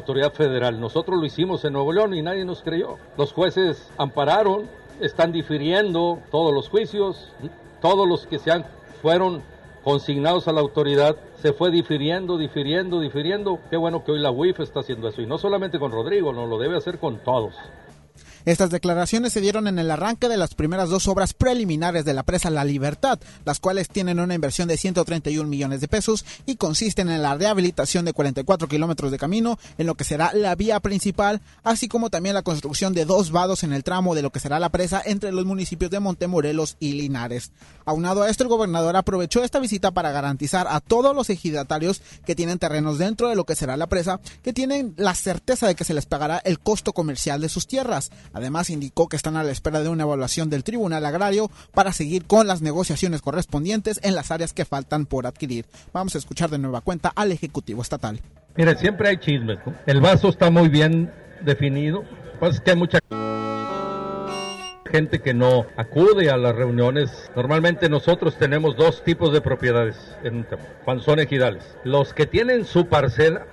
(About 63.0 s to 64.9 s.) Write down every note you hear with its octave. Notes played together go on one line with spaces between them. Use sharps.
A2 C#4 E6
D2 G3
F#4 F7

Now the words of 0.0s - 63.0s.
autoridad federal. Nosotros lo hicimos en Nuevo León y nadie nos creyó. Los jueces ampararon, están difiriendo todos los juicios, todos los que se han, fueron consignados a la autoridad, se fue difiriendo, difiriendo, difiriendo. Qué bueno que hoy la UIF está haciendo eso. Y no solamente con Rodrigo, no, lo debe hacer con todos. Estas declaraciones se dieron en el arranque de las primeras dos obras preliminares de la presa La Libertad, las cuales tienen una inversión de 131 millones de pesos y consisten en la rehabilitación de 44 kilómetros de camino en lo que será la vía principal, así como también la construcción de dos vados en el tramo de lo que será la presa entre los municipios de Montemorelos y Linares. Aunado a esto, el gobernador aprovechó esta visita para garantizar a todos los ejidatarios que tienen terrenos dentro de lo que será la presa que tienen la certeza de que se les pagará el costo comercial de sus tierras. Además, indicó que están a la espera de una evaluación del Tribunal Agrario para seguir con las negociaciones correspondientes en las áreas que faltan por adquirir. Vamos a escuchar de nueva cuenta al Ejecutivo Estatal. Mire, siempre hay chismes. ¿no? El vaso está muy bien definido. Pasa es que hay mucha